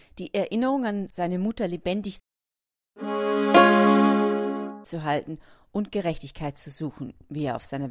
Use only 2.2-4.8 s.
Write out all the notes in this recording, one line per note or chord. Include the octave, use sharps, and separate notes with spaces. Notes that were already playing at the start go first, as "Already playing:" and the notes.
G#3 C#4 G#4
F4 C#5